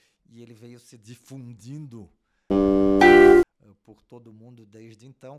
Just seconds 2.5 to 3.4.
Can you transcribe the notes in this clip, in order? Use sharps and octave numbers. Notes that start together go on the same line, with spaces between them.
G2
F4 G4 E5 F#5